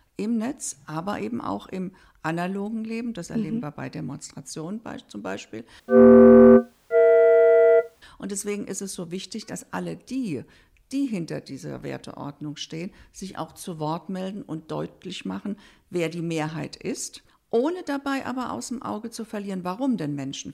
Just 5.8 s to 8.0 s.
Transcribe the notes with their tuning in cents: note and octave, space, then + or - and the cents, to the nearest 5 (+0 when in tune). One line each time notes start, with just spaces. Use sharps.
A#3 +10 G4 +0 B4 +45
A#4 +0 E5 +0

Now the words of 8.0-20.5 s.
Und deswegen ist es so wichtig, dass alle die, die hinter dieser Werteordnung stehen, sich auch zu Wort melden und deutlich machen, wer die Mehrheit ist, ohne dabei aber aus dem Auge zu verlieren, warum denn Menschen